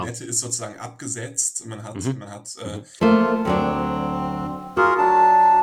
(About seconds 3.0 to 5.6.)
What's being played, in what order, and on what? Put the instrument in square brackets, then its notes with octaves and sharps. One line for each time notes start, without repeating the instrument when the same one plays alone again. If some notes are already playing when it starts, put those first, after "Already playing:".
[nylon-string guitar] A3 A#3 C5 [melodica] F4
[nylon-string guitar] D2 F#3 D4 [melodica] C4
[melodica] F4 G#4 A#4 [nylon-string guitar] F#4
[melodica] F#3 D4 A5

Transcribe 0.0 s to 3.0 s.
Lunette ist sozusagen abgesetzt. Man hat, mhm. man hat äh, mhm.